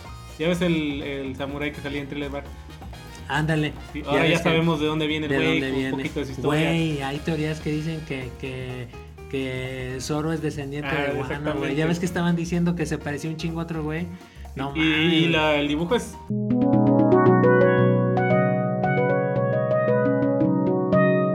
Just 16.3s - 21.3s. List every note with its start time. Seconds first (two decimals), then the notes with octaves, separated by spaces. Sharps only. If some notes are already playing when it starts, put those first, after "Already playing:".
Already playing: B2 G#3
16.50 B3
16.62 C#4
16.73 B2 G#3 D#4
16.87 C#4
16.99 D#4
17.12 F#4
17.26 B2 F#3 F#4
17.44 B4
17.61 C#5
17.78 B2 F#3
18.17 F#5
18.30 C#3 F#3 D#5
18.82 C#3 F#3 F#5
18.97 B4
19.09 C#5
19.35 B2 G#3 C#5
19.53 D#5
19.71 D#5
19.87 B2 G#3 B4
20.05 C#4
20.22 C#4
20.40 C#3 F#3 D#4
20.67 F#4
20.92 C#3 F#3 D#5